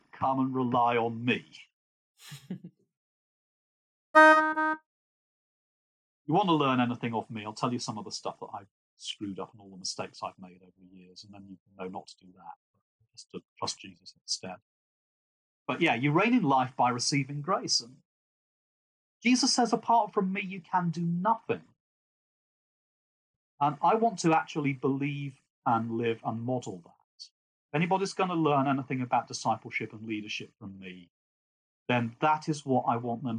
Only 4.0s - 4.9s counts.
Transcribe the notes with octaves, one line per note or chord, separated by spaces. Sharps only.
D#4 D#5
D#4
D#4